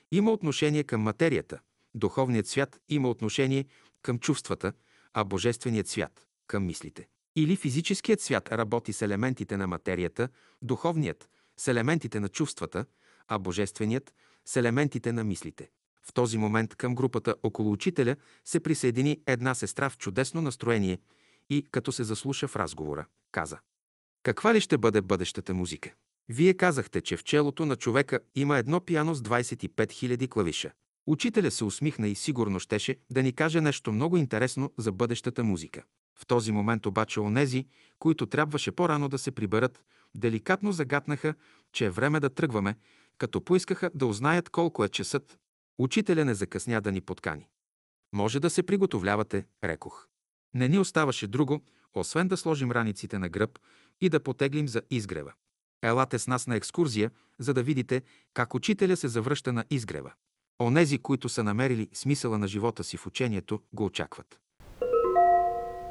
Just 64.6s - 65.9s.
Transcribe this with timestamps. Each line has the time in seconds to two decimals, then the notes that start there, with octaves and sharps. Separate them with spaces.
64.82 B4
64.93 A#4
65.04 F#4
65.16 F5
65.27 F5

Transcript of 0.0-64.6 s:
има отношение към материята, духовният свят има отношение към чувствата, а божественият свят– към мислите. Или физическият свят работи с елементите на материята, духовният– с елементите на чувствата, а божественият– с елементите на мислите. В този момент към групата около учителя се присъедини една сестра в чудесно настроение и, като се заслуша в разговора, каза Каква ли ще бъде бъдещата музика? Вие казахте, че в челото на човека има едно пиано с 25 000 клавиша. Учителя се усмихна и сигурно щеше да ни каже нещо много интересно за бъдещата музика. В този момент обаче онези, които трябваше по-рано да се приберат, деликатно загатнаха, че е време да тръгваме, като поискаха да узнаят колко е часът. Учителя не закъсня да ни подкани. Може да се приготовлявате, рекох. Не ни оставаше друго, освен да сложим раниците на гръб и да потеглим за изгрева. Елате с нас на екскурзия, за да видите как учителя се завръща на изгрева. Онези, които са намерили смисъла на живота си в учението, го очакват.